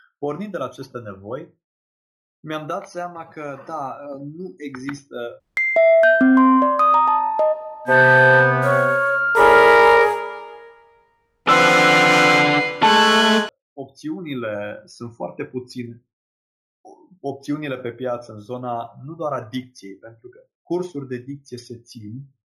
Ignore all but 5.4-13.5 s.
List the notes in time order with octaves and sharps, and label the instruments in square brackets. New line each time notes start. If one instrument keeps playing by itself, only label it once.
[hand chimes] C7
E5
G6
C4
C6
D5
D#6
A#5
A5
D#5
[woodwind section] C3 B3 [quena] A5 [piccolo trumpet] G6
[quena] C#5 [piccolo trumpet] F6
[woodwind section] A2 D5 B5 [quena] G#4 [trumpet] A#4
[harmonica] F3 C4 [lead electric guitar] D4 F#5 [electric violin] B4 C7 [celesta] E6
[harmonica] G#3 [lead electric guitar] A3 [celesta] A5 [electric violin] F#6 G#6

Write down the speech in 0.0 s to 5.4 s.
Pornind de la aceste nevoi, mi-am dat seama că, da, nu există